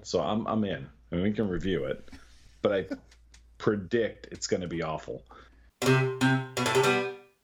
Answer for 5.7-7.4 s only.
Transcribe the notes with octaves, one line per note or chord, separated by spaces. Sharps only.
B2
C3
C3
B2
A2
C3
G3 B3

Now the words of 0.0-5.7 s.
So I'm I'm in. I mean, we can review it, but I predict it's going to be awful.